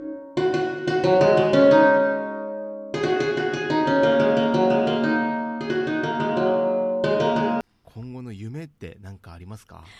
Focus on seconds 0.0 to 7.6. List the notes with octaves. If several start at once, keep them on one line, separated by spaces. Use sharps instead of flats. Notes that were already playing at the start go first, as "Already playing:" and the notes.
Already playing: C#4 D#4
F#4
F#4
F#4
F#3
G#3
G#3
C#4
D#4
G#4
F#4
G#4
F#4
G#4
D#4
C#4
A#3
G#3
A#3
F#3
G#3
A#3
D#4
G#4
F#4
D#4
A#3
G#3
F#3
G#3
A#3
G#3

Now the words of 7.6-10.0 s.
今後の夢って何かありますか？